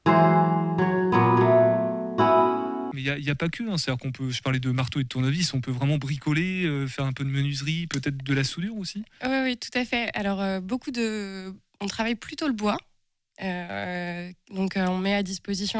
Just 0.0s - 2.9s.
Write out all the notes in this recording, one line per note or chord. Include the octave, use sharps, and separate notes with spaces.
E3 F#3 G#3 C5
F#3 C#5
A#2 F#3 B3
F#3 A3
B3 C#4 E4 F#4